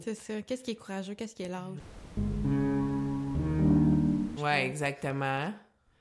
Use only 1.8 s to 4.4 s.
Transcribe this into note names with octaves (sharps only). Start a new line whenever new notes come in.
G1 G#3
C#3
D#2 D#3
G3 A#3 D4